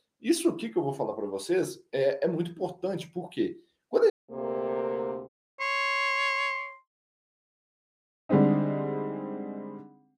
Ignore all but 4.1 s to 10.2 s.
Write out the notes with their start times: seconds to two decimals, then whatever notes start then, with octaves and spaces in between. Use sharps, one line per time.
4.31 D2 C3 A#3
5.60 C#5 C6
8.29 D3 G3 G#3 C4 D#4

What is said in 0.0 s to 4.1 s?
isso aqui que eu vou falar para vocês é, é muito importante, porque quando a